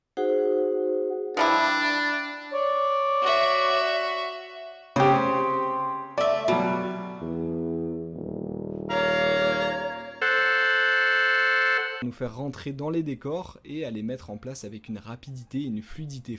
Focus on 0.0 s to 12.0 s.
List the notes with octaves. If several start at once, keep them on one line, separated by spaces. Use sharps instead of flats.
D#4 F#4 G#4 C5 F#5
F3 G3 D4 E4
C#5 D5
F#4 E5
C#3 C4 G4 C5
A3 D5 E5
B2 F#3 G3
E2
D#1
C#5 F5 A#5
A4 C5 F#5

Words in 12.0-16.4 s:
nous faire rentrer dans les décors et à les mettre en place avec une rapidité et une fluidité